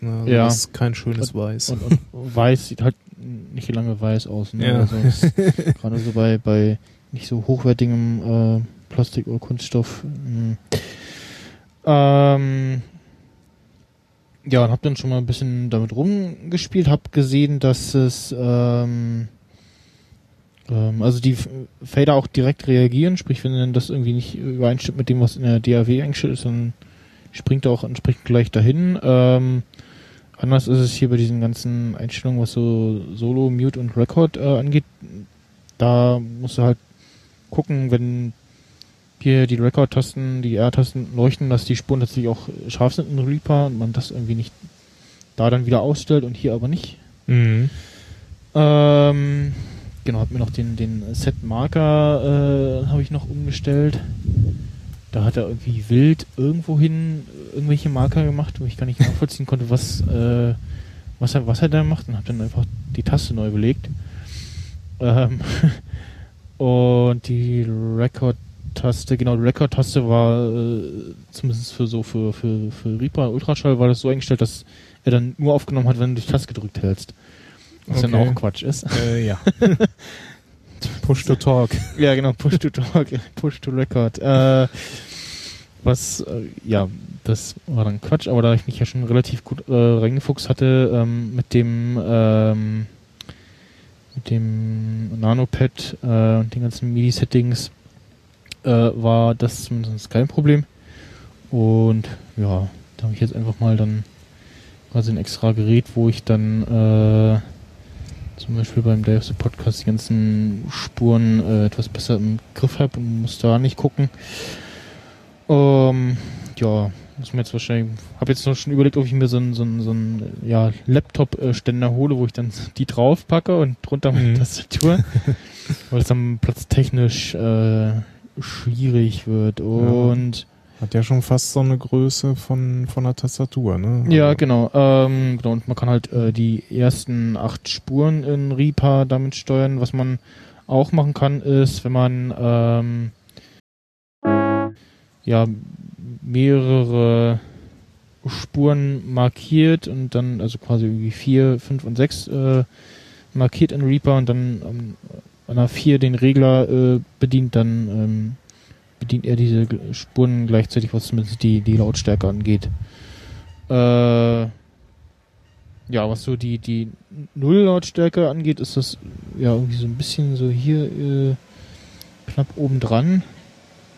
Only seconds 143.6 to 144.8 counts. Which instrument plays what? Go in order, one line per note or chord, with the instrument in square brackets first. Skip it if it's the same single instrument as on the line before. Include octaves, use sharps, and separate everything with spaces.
[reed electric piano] G#2 E4 [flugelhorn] C#4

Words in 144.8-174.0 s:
ja mehrere Spuren markiert und dann also quasi irgendwie vier, fünf und sechs äh, markiert in Reaper und dann ähm, an der vier den Regler äh, bedient, dann ähm, bedient er diese Spuren gleichzeitig, was zumindest die, die Lautstärke angeht. Äh, ja, was so die, die Null-Lautstärke angeht, ist das ja irgendwie so ein bisschen so hier äh, knapp oben dran.